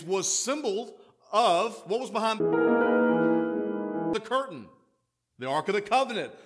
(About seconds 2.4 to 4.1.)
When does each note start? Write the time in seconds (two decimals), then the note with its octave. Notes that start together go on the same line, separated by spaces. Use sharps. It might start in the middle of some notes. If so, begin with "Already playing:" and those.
Already playing: E3 A#3 D#4 G#4
2.53 A#4
2.66 A#3 D#4
2.80 G#4 B4
3.09 E3
3.52 G#3 D#4
3.94 E3